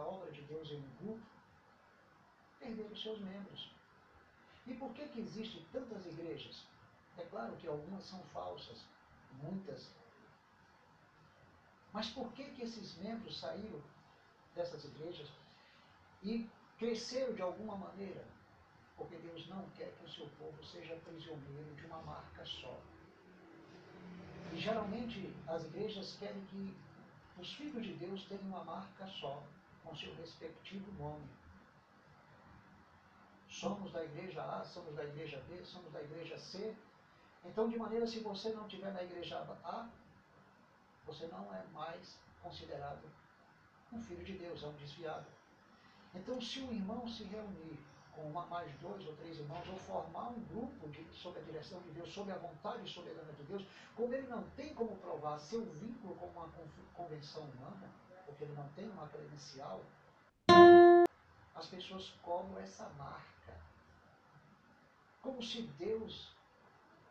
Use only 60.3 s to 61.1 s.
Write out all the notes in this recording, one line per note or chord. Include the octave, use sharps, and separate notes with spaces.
F4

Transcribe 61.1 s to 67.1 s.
as pessoas cobram essa marca como se Deus